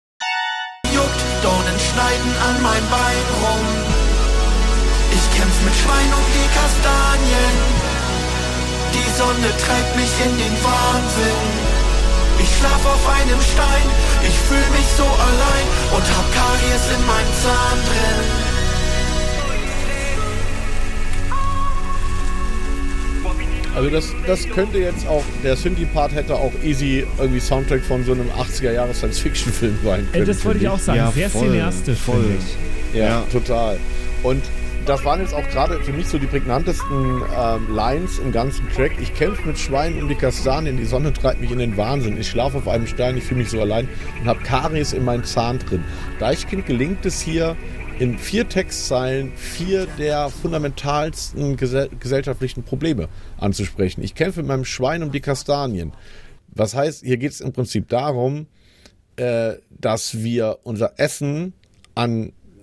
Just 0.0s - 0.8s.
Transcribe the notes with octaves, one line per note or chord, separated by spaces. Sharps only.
F#5 A5 A#5 F#6 A6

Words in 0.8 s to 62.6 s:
juckt, Dornen schneiden an mein Bein rum. Ich kämpf mit Schwein um die Kastanien. Die Sonne treibt mich in den Wahnsinn. Ich schlaf auf einem Stein, ich fühl mich so allein und hab Karies in meinem Zahn drin. Also das, das könnte jetzt auch, der Synthie-Part hätte auch easy irgendwie Soundtrack von so einem 80er-Jahre Science-Fiction-Film sein können. Ey, das wollte ich auch sagen. Ja, Sehr voll, cineastisch, voll. Ja, Ja. total. Und das waren jetzt auch gerade für mich so die prägnantesten ähm, Lines im ganzen Track. Ich kämpfe mit Schweinen um die Kastanien, die Sonne treibt mich in den Wahnsinn. Ich schlafe auf einem Stein, ich fühle mich so allein und habe Karies in meinem Zahn drin. Deichkind gelingt es hier in vier Textzeilen vier der fundamentalsten gesell gesellschaftlichen Probleme anzusprechen. Ich kämpfe mit meinem Schwein um die Kastanien. Was heißt, hier geht es im Prinzip darum, äh, dass wir unser Essen an